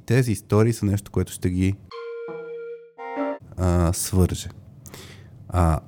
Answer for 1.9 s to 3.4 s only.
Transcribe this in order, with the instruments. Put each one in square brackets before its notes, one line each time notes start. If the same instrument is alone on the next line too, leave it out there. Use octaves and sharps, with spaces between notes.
[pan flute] A#4 [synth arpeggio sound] C6
[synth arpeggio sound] E3
[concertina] C4 A#4 F5
[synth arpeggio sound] C#4 E4 [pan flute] G4 [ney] D5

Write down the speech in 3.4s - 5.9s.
а, свърже. А,